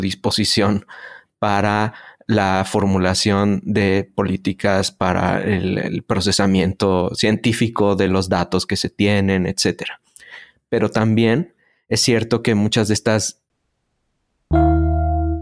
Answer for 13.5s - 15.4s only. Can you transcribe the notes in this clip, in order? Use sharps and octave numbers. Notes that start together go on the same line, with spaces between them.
D#2 E4 F5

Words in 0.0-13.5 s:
disposición para la formulación de políticas para el, procesamiento científico de los datos que se tienen, etcétera. Pero también es cierto que muchas de estas